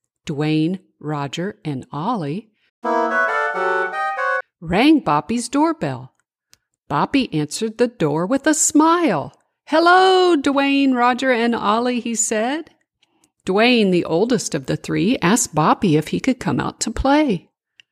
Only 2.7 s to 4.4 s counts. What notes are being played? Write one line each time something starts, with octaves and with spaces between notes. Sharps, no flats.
A#3 B3 E4
B4 C#5 E5
A4 D5 F5 F#5
F#3 G4 A4 F#5
D#5 G5
C5 C#5 F#5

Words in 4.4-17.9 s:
rang Boppy's doorbell. Boppy answered the door with a smile. Hello, Dwayne, Roger, and Ollie, he said. Dwayne, the oldest of the three, asked Boppy if he could come out to play.